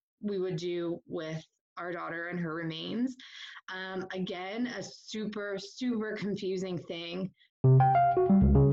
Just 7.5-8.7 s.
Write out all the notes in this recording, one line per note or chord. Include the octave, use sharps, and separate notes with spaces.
C3
G5
F5
F#4
G3
C#2
C#3